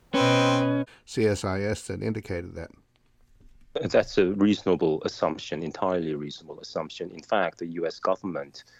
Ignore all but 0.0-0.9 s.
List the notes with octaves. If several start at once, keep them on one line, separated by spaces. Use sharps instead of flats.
B2 C4 C#4 B4 D#5